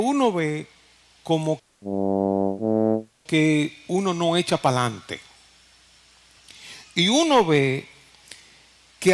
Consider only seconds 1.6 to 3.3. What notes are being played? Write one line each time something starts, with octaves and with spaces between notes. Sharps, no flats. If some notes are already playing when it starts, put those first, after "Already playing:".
G2
A2